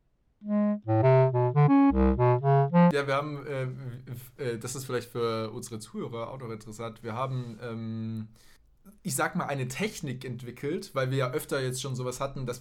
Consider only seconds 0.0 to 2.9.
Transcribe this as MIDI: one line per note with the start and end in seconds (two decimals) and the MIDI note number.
0.44 0.73 56
0.87 1.01 45
1.03 1.26 48
1.32 1.48 47
1.54 1.68 50
1.69 1.92 61
1.92 2.11 36
2.17 2.34 47
2.41 2.64 49
2.72 2.87 53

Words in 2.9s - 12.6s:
Ja, wir haben, äh, äh, das ist vielleicht für unsere Zuhörer auch noch interessant. Wir haben, ähm, ich sag mal, eine Technik entwickelt, weil wir ja öfter jetzt schon sowas hatten, dass